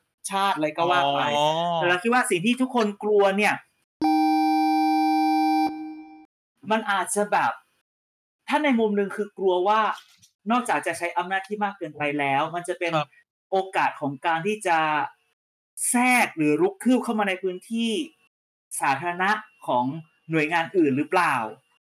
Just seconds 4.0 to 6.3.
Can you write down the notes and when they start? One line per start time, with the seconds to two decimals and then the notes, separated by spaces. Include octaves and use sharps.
4.02 D#4 G5